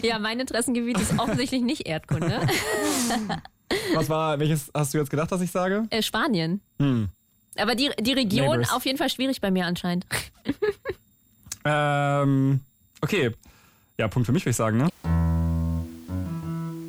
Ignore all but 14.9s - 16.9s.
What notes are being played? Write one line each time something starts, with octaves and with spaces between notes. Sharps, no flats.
E2
F#2
E3
E3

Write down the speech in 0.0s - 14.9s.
Ja, mein Interessengebiet ist offensichtlich nicht Erdkunde. Was war, welches hast du jetzt gedacht, dass ich sage? Äh, Spanien. Hm. Aber die, die Region Neighbors. auf jeden Fall schwierig bei mir anscheinend. Ähm, okay. Ja, Punkt für mich, würde ich sagen, ne?